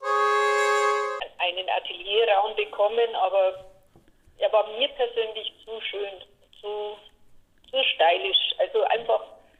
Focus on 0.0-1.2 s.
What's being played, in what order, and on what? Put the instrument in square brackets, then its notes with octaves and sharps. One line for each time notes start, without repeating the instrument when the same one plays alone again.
[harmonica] G#4 C5 C#5